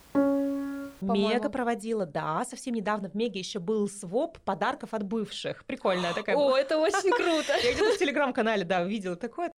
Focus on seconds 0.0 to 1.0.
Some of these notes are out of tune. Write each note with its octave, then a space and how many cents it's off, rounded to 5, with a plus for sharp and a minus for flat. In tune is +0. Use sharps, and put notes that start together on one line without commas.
C#4 +5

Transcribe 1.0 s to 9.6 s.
Мега, Мега проводила, да. Совсем недавно в Меге еще был swap подарков от бывших. Прикольная такая. О, это очень круто. Я где-то в телеграм-канале, да, увидела такое.